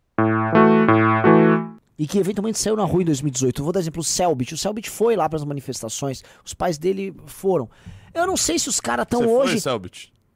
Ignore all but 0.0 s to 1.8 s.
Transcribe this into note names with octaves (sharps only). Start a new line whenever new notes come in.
A2
E3 A3 F#4
A2
E3 A3 F#4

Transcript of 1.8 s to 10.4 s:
e que eventualmente saiu na rua em 2018. Eu vou dar exemplo o Selbit. O Selbit foi lá para as manifestações, os pais dele foram. Eu não sei se os caras estão hoje foi, Selbit?